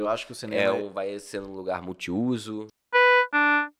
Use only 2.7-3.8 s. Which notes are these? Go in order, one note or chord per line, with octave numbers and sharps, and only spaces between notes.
B4
D4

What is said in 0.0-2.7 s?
eu acho que o cinema é é- um, vai ser um lugar multiuso.